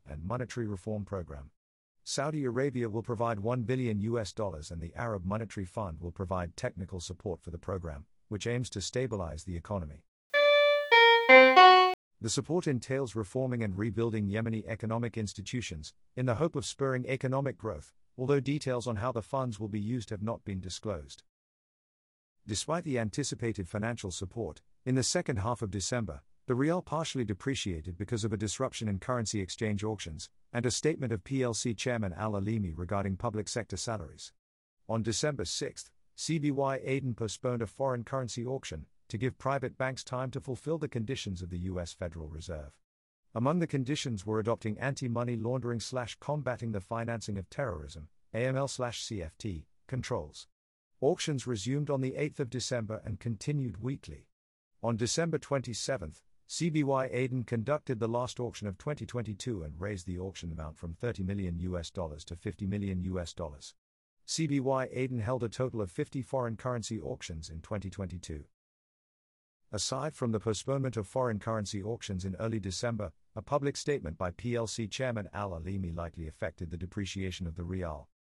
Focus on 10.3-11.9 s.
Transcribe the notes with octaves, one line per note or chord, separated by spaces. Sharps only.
D5
A#4
C4
F#4